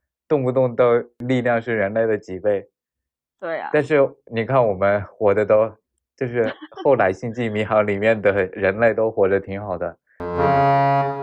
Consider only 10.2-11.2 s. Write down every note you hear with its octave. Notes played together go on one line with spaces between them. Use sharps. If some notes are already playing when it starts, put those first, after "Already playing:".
Already playing: F2
C#3